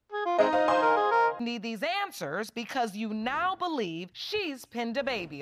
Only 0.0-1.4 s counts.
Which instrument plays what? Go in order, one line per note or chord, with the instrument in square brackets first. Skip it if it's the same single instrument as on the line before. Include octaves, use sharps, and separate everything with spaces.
[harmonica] G#4
F4
[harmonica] G#3 C4 D#4 [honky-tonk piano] D#5
[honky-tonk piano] C5 F5
[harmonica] C5 [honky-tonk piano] G#5 C6
[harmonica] A#4
G#4
A#4